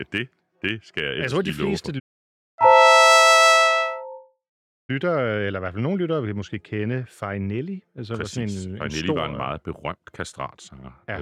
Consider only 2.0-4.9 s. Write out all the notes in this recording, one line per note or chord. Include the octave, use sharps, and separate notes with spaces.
C5 E5 A5 A#5